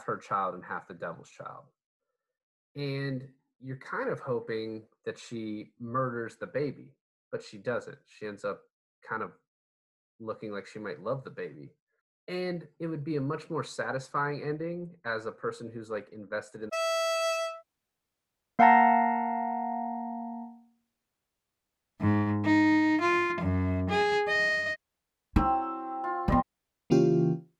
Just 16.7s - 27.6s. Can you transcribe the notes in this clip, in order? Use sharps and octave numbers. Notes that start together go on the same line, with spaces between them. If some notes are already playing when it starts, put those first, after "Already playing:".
E5
A#3 F5 F#5 A5 A#5 A#6
G#2
D#4
F4
F#2
G#4
D#5
F#3 C4 E4 E6
F4
F3 G3 B3 D#5 C6
C#3 E3 A#3 C#4 F4 G4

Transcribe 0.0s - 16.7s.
her child and half the devil's child. And you're kind of hoping that she murders the baby, but she doesn't. She ends up kind of looking like she might love the baby. And it would be a much more satisfying ending as a person who's like invested in